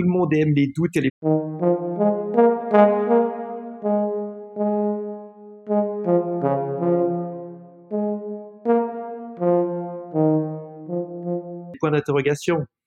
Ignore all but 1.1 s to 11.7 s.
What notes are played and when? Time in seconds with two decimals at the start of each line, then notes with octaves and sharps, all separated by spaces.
1.23 D#3
1.61 F3
1.98 G#3
2.35 A#3
2.72 G#3
3.09 A#3
3.83 G#3
4.57 G#3
5.69 G#3
6.06 F3
6.43 C#3
6.80 F3
7.91 G#3
8.66 A#3
9.39 F3
10.14 D#3
10.88 F3
11.25 F3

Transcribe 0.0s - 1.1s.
le monde aime les doutes et les